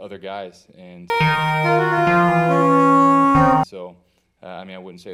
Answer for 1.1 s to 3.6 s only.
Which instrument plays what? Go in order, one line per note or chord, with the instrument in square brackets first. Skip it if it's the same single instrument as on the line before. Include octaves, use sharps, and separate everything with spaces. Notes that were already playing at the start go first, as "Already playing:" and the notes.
Already playing: [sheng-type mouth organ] A#4
[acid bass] D#3
[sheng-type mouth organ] F4
F#4
F4
[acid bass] F3
E3
[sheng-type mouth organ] C#4
[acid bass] D#3 [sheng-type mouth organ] C4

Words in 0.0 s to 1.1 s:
other guys, and